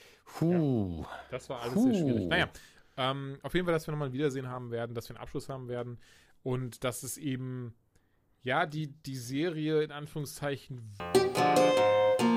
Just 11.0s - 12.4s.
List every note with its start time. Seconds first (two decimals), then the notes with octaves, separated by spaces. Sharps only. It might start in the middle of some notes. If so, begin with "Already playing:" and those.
Already playing: F2
11.15 G4
11.35 D3 F3 G#3
11.56 C5
11.77 G#2
12.19 F3 A#3